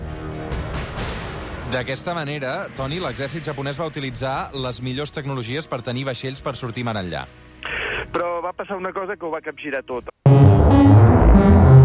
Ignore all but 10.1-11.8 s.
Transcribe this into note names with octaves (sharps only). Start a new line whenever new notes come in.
C#3
G2
D2
C#4
G#2
A#2
E2
A1
G3
E2
C3